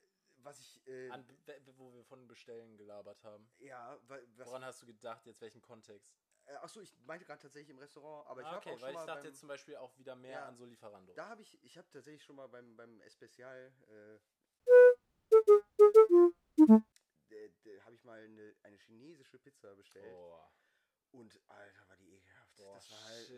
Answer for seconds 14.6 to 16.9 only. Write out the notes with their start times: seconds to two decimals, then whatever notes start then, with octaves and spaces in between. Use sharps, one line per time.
14.69 B4
15.32 A4
15.48 G#4
15.79 G#4
15.95 A4
16.11 F4
16.58 D#4
16.68 A3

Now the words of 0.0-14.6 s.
Was ich, äh, an, wo wir von Bestellen gelabert haben? ja, weil, was, Woran hast du gedacht, jetzt welchen Kontext? äh, achso, ich meinte gerade tatsächlich im Restaurant, aber ich Ah, habe okay, auch weil schon ich dachte beim, jetzt zum Beispiel auch wieder mehr Ja, an so Lieferando. Da habe ich, ich habe tatsächlich schon mal beim, beim Especial,